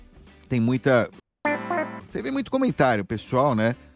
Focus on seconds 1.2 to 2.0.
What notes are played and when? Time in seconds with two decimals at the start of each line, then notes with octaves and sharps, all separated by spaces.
1.45 A2 G3 C4 D4
1.70 F4
1.77 D#4